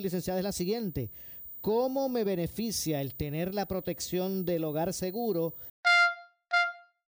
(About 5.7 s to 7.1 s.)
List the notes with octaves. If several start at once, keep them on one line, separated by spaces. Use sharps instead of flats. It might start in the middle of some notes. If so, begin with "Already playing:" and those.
F5
F5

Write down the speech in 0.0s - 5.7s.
licenciada, es la siguiente. ¿Cómo me beneficia el tener la protección del hogar seguro